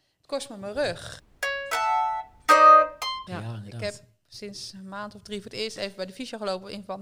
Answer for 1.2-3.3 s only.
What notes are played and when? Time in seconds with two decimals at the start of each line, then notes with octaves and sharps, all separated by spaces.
1.43 C#5
1.71 E5 F#5 A5
2.49 D#4 C5 D5 D#5
3.02 C6